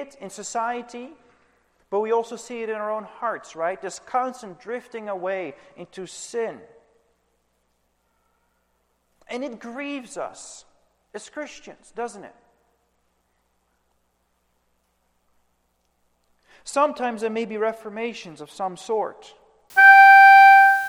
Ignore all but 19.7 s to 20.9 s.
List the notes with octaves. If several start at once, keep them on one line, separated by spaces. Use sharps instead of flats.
G5